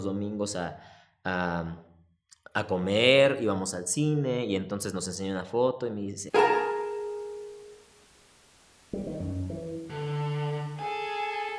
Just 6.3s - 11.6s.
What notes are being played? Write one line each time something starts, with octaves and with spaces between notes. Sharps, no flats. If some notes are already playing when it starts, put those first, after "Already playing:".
G#4 A#4 F#5 A5 A#5
G3
D#3
F#2
E3
D3
G#4 A4 G#5